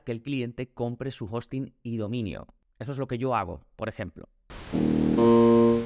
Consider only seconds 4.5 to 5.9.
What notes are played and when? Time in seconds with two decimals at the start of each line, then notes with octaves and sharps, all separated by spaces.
4.73 D#1
5.17 A#2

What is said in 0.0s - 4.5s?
que el cliente compre su hosting y dominio. Eso es lo que yo hago, por ejemplo.